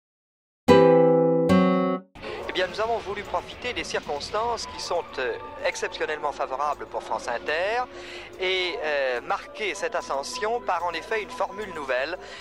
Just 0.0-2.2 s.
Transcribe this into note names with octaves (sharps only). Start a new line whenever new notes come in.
E3 C4 G4 B4
F#3 C4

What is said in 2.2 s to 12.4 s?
Eh bien, nous avons voulu profiter des circonstances qui sont euh, exceptionnellement favorables pour France Inter et euh, marquer cette ascension par en effet une formule nouvelle